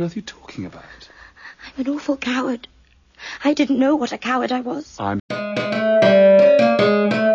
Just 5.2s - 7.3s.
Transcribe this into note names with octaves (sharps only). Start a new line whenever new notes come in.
G#3
G#3
A3
G3
C#4
A#3
G#3
A3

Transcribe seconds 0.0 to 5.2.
on earth are you talking about? I'm an awful coward. I didn't know what a coward I was. I'm